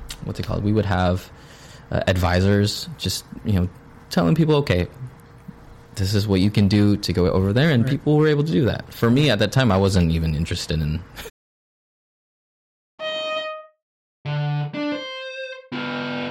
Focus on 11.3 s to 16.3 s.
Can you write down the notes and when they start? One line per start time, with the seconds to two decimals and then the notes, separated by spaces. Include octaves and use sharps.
13.01 D#5
14.25 D3
14.74 D4
14.92 C5
15.72 B3 F4